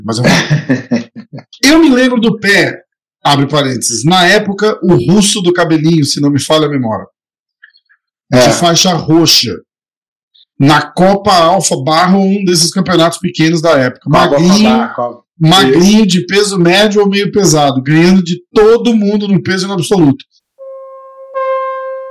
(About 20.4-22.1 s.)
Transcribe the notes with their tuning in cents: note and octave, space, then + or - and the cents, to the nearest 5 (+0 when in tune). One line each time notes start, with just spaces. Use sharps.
C5 +30
C5 +15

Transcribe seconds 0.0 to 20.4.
Mas eu, eu me lembro do pé, abre parênteses, na época, o russo do cabelinho, se não me falha a memória, É. de faixa roxa. Na Copa Alfa Barro, um desses campeonatos pequenos da época. Magrinho, magrinho de peso médio ou meio pesado, ganhando de todo mundo no peso no absoluto.